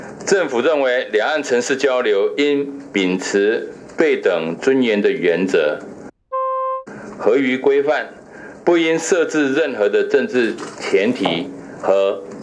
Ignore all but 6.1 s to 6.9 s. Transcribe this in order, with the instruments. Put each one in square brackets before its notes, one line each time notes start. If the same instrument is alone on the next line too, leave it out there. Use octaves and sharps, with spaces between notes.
[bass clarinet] C5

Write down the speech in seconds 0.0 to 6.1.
政府认为，两岸城市交流应秉持对等尊严的原则，